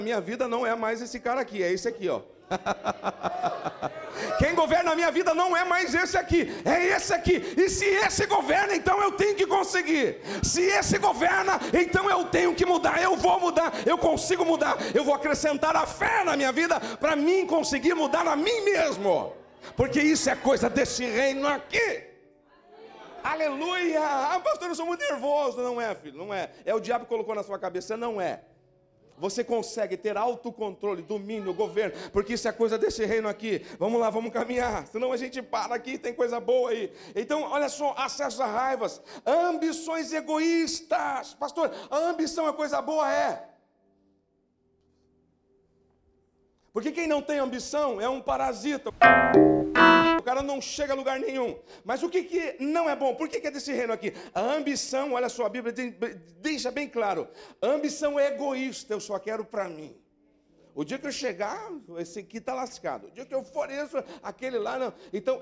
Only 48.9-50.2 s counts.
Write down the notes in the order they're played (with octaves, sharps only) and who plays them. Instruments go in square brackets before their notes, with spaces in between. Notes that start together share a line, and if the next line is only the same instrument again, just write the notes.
[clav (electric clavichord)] E2 C4 F#4 [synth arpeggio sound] F5 D6 D#7
[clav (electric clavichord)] C#2 [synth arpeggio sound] D#4 G4
[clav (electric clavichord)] F#3 A#3 B3 [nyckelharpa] E4